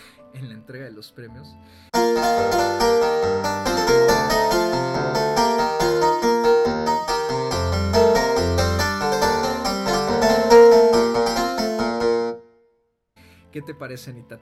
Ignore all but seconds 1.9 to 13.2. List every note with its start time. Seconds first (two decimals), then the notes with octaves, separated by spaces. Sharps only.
1.94 A#3 F4 F5
2.16 D#3
2.22 F4 F5
2.37 G2
2.52 F4 F5
2.59 D4
2.80 A#3 G4 G5
3.02 D#3
3.23 G2
3.44 D4
3.66 F3 C4 C5
3.77 A4
3.87 C3 A#3 A#4
4.08 D2 D4 D5
4.30 A3 D#4 D#5
4.51 F3 F4 F5
4.72 C3
4.95 D2
5.15 A3
5.37 A#3 G4 G5
5.59 D#3
5.80 D#2 F4 F5
6.02 D#4
6.22 A#3
6.44 D#3
6.65 D#2
6.87 D#4
7.08 D#3 G4
7.29 C3
7.51 F2 G4
7.72 G3
7.93 D#3 A3 A4
8.15 C3 A#3 A#4
8.36 F2 G4
8.58 G3 C4 C5
8.79 G3 D4 D5
9.01 D3
9.12 C5
9.22 D#2 D4 D5
9.43 C4
9.65 G3 G4
9.86 D3 F4
9.93 G4
10.08 D#2
10.22 A3 A4
10.29 C4
10.50 A#3 C4 A#4
10.72 A3
10.93 A#2 G4
11.15 A#2
11.26 G4
11.36 C4 F4
11.58 A3
11.79 A#2
12.00 A#2